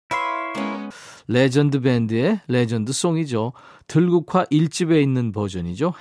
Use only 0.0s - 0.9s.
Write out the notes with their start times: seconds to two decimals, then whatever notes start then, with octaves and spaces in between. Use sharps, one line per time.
0.11 E4 B4 C#5 E5 F5 C6
0.55 G#3 A#3 B3 C#4 C#5